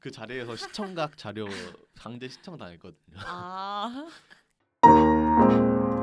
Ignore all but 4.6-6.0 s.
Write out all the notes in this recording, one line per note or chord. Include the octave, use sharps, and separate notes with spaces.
D#2 D#3 A#3 A#5
A#2 G#3 C4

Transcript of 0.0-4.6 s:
그 자리에서 시청각 자료 강제 시청 당했거든요. 아